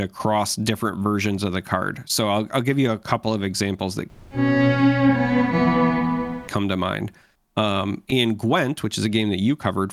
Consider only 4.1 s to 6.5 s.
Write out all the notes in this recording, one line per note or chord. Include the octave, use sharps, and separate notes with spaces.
B2 C#4
B3
E3 B3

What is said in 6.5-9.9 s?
come to mind. Um, in Gwent, which is a game that you covered